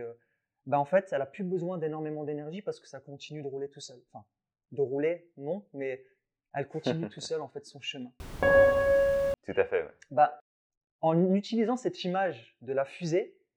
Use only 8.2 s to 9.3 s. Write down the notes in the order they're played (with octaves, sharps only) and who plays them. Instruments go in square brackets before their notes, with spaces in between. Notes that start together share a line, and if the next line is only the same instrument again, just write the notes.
[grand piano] C#5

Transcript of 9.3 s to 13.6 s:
Tout à fait. Bah, en utilisant cette image de la fusée, je